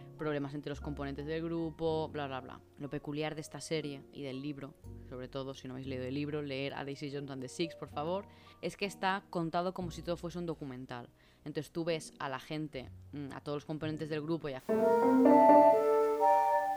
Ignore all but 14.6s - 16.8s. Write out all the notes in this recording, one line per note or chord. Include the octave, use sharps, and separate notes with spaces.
A3
A#3 A#4
C4
D4 E5 A5
D4
A4
D5 G5 A#5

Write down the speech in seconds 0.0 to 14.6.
problemas entre los componentes del grupo, bla, bla, bla. Lo peculiar de esta serie y del libro, sobre todo si no habéis leído el libro, leer a Daisy Jones and the Six, por favor, es que está contado como si todo fuese un documental. Entonces tú ves a la gente, mm, a todos los componentes del grupo y a